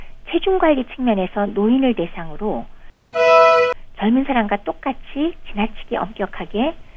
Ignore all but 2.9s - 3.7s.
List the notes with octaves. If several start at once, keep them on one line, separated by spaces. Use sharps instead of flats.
B4 E5